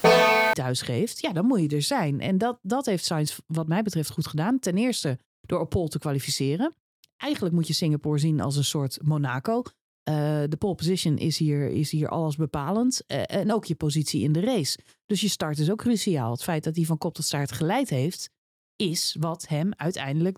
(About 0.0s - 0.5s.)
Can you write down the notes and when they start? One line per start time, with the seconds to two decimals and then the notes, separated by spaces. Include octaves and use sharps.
0.04 A3 B3